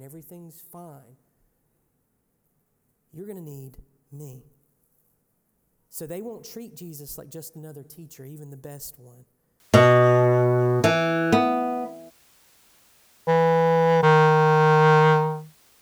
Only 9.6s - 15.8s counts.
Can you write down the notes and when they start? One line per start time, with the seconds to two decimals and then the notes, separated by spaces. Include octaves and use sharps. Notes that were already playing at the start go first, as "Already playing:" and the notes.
9.74 B2
10.84 E3
11.32 B3
13.27 E3
14.03 D#3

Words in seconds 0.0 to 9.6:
everything's fine. You're going to need me. So they won't treat Jesus like just another teacher, even the best one,